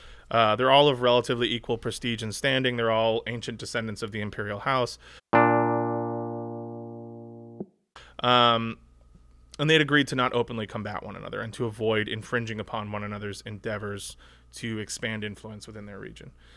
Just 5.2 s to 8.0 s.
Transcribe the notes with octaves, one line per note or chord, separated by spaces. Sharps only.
A#2 D4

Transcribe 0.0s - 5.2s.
Uh, they're all of relatively equal prestige and standing. They're all ancient descendants of the imperial house.